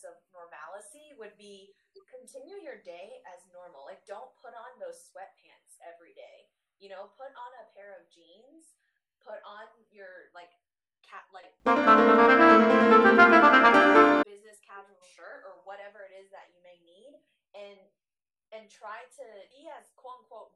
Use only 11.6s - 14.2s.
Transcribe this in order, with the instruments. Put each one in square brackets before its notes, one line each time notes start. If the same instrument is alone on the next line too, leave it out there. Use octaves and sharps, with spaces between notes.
[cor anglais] A#3 [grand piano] C4
[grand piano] D4
[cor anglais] A3 [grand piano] C4
[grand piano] A#3
[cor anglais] A3
A#3
C4
E4
[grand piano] A3
A#3
C4
A#3
[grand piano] C4 [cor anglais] A4
[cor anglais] G4
F4
E4
D4
C4
A#3
[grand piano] D4 [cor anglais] G4
[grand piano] F4 [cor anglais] A4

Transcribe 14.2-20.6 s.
business casual shirt or whatever it is that you may need and and try to be as quote unquote